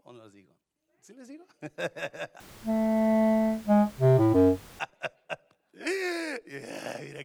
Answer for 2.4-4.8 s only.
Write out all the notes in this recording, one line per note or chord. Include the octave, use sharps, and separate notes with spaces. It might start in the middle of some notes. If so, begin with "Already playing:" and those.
A3
G#3
C3
A2
F#2